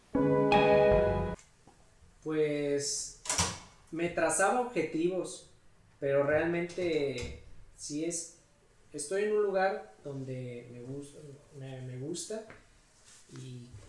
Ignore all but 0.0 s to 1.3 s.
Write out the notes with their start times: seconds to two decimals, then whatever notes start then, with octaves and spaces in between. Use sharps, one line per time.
0.15 D3 G#3 C#4 B4
0.52 D2 G3 D#5 G#5
0.91 F#1 F3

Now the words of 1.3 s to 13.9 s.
pues me trazaba objetivos, pero realmente sí es, estoy en un lugar donde me gusta, me, gusta y